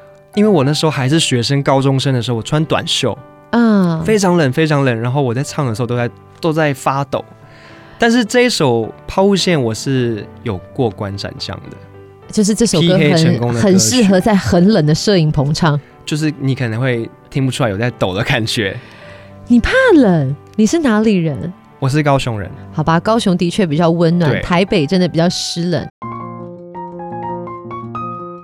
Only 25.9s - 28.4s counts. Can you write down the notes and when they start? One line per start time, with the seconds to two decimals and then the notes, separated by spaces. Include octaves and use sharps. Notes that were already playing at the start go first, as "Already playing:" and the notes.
26.02 A#2 C6
26.12 C#6
26.20 F3 C6
26.39 F3
26.56 F3
26.75 F3 A#5
26.92 F3
26.99 G#5
27.11 A#2 G#5
27.23 A#5
27.29 F3
27.47 F3 C6
27.64 A#2
27.71 C#6
27.82 A#2
27.95 D#6
28.01 F3
28.19 F3